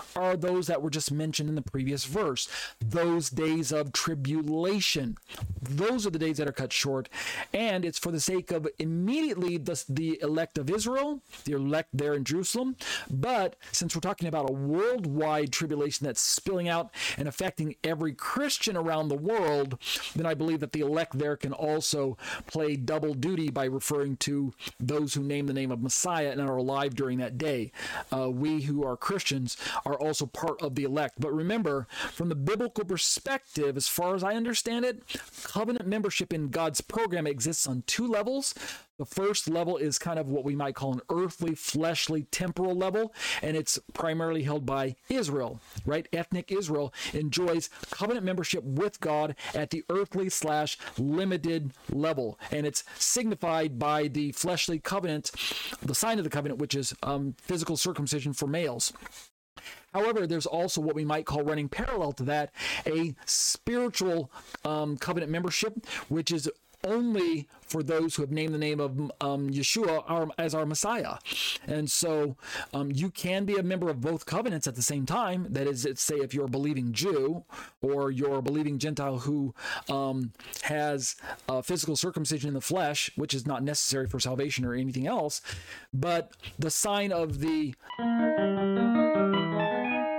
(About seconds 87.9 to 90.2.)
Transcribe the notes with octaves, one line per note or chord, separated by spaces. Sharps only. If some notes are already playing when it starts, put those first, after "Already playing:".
Already playing: B5
A#3
D#4
G3
G3
A#3
D#4
G3
E3 B5
G#3
A5
B3
G#5
D#4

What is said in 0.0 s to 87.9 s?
are those that were just mentioned in the previous verse. Those days of tribulation. Those are the days that are cut short. And it's for the sake of immediately the, the elect of Israel, the elect there in Jerusalem. But since we're talking about a worldwide tribulation that's spilling out and affecting every Christian around the world, then I believe that the elect there can also play double duty by referring to those who name the name of Messiah and are alive during that day. Uh, we who are Christians are also part of the elect. But remember, from the biblical perspective, as far as I understand it, covenant membership in God's program exists on two levels. The first level is kind of what we might call an earthly, fleshly, temporal level, and it's primarily held by Israel, right? Ethnic Israel enjoys covenant membership with God at the earthly slash limited level, and it's signified by the fleshly covenant, the sign of the covenant, which is um, physical circumcision for males. However, there's also what we might call running parallel to that a spiritual um, covenant membership, which is only for those who have named the name of um, Yeshua our, as our Messiah. And so um, you can be a member of both covenants at the same time. That is, say, if you're a believing Jew or you're a believing Gentile who um, has physical circumcision in the flesh, which is not necessary for salvation or anything else. But the sign of the